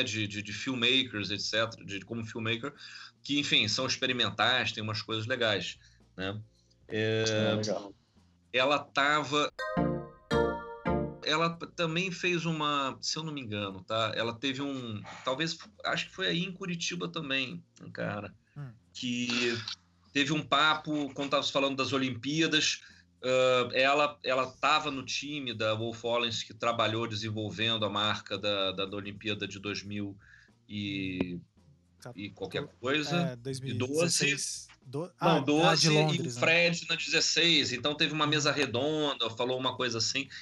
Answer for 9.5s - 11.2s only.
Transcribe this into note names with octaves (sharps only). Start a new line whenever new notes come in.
C5 D#5
D2 D3 F3 A#3 D4
D2 D3 F3 A#3 D4 A#4 D5
D2 D3 F3 A#3 D4